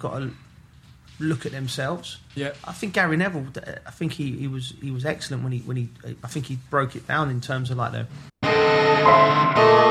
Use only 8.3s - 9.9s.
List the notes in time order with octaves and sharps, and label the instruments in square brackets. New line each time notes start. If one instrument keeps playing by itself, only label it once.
[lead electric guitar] D3 C4 [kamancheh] A4 D#5
[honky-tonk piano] E5 C6
[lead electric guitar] A#2 [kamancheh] A3 D#5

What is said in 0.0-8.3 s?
got to look at themselves. Yeah. I think Gary Neville. I think he, he was he was excellent when he when he. I think he broke it down in terms of like the